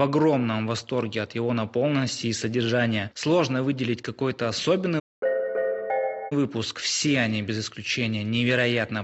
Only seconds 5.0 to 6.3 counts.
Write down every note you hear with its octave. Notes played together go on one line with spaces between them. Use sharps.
A4 C5 E5
A4 C5 E5
C5 D#5 G5